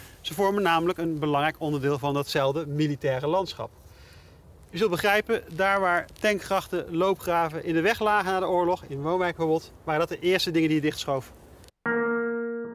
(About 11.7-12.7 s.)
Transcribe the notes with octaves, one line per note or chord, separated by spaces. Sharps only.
A#3